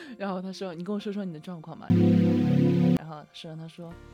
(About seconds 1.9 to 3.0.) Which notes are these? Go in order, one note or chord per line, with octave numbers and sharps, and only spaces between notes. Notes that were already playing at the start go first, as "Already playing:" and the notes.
Already playing: G#2 F3 B3
C#3 F3 B3